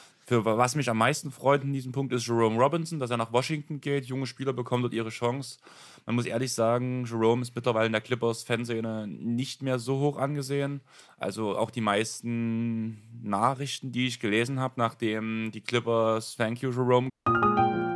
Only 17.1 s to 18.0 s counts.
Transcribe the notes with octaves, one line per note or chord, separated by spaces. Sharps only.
A#2 D#6
F6
G#3 D#6
A#2 G5
F3